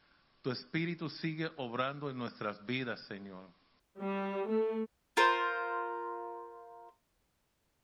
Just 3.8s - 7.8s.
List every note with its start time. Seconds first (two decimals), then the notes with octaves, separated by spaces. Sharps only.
3.97 G3
4.45 A3
5.17 F4 A#4 C5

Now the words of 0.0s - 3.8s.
tu Espíritu sigue obrando en nuestras vidas, Señor.